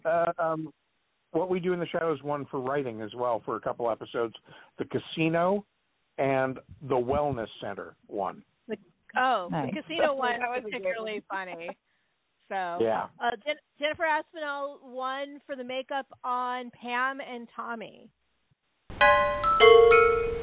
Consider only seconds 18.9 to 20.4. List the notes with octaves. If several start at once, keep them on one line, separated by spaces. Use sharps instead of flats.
D5 G#5 C6 F#6 G#6 B6
E6
A4 A#4 F5 C#6 C7
E6 F6 C#7 D#7